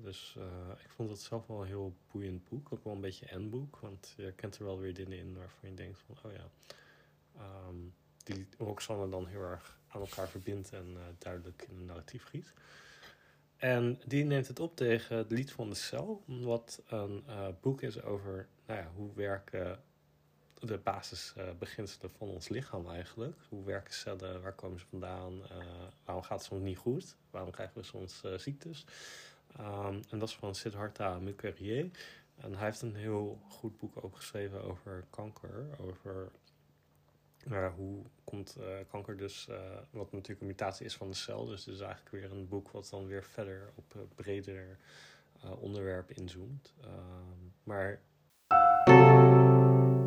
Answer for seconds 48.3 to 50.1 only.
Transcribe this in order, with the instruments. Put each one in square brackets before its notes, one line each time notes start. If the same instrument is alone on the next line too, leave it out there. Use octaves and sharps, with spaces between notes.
[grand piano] F5 F#5 E6
[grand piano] C3 [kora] F#3 A4